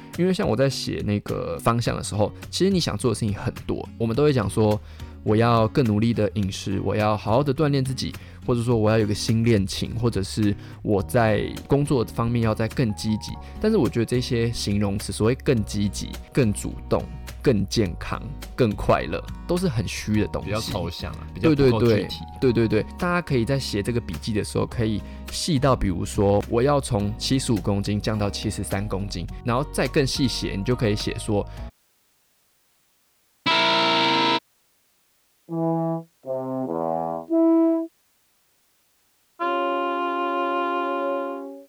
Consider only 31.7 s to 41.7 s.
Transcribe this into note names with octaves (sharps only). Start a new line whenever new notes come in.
E4 A#4
E3
C3
E2
E4
C#4 F4 G4 C#5